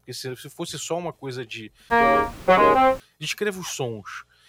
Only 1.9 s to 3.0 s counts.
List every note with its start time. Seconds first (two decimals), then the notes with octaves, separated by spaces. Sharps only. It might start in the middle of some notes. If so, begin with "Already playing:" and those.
Already playing: A#3
2.00 D#2 C#3
2.49 F#3
2.56 D#2 C#3 G#3
2.75 C4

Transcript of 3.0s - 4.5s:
descreva os sons,